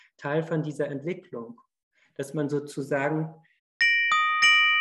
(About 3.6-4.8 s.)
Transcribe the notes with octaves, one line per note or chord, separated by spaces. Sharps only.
A#6 D7 F#7
D#6
A#6 D7 F#7